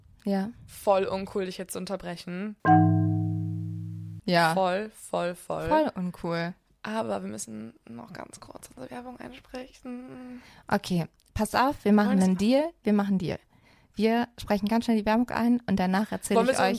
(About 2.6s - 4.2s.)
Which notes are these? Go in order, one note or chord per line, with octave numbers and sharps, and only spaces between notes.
G#2 E3 D#4 F#5